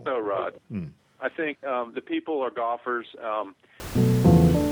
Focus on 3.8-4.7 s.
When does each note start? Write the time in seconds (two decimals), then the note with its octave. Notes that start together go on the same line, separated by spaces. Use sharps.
3.95 B2 F#3 A3
4.24 E2 C#3 F3 A3
4.54 A3 D4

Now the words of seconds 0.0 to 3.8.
think so, Rod. I think um, the people are golfers, um,